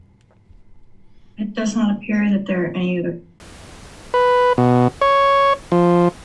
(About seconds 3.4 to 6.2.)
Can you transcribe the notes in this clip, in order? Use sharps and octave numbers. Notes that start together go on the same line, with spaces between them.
B4
B2
C#5
F3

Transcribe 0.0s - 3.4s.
It does not appear that there are any